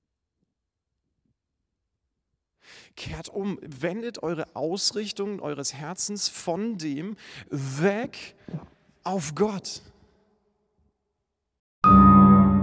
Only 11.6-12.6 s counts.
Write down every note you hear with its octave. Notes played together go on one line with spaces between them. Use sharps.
C#2 G2 D#6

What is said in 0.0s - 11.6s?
Kehrt um, wendet eure Ausrichtung eures Herzens von dem weg auf Gott.